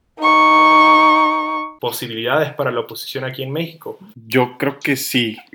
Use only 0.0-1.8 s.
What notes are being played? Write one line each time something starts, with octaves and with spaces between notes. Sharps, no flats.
D#4 C#6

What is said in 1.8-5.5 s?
posibilidades para la oposición aquí en México? Yo creo que sí.